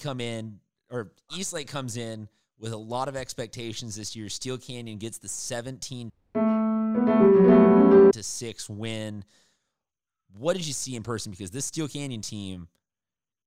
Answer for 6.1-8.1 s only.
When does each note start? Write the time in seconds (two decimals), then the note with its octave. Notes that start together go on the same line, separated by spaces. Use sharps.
6.35 A3
6.95 B3
7.07 A3
7.20 G3
7.34 F#3
7.44 B3
7.48 A3
7.63 B3
7.77 C#4
7.91 G4